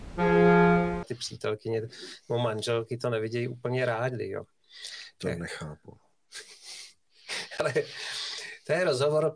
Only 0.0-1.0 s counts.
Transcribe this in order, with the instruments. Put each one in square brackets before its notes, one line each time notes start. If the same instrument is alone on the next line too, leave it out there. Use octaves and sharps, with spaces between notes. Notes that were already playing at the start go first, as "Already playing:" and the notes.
[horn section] F3 [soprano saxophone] G#4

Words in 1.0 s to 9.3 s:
ty přítelkyně nebo manželky to nevidějí úplně rádi, jo. To jak... nechápu. Ale to je rozhovor